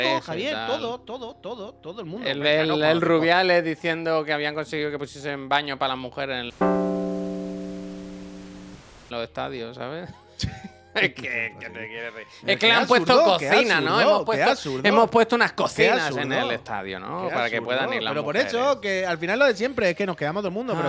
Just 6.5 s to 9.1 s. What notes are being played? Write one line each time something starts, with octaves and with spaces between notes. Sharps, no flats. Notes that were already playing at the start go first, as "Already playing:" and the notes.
F#3 D4 G4 C5 E5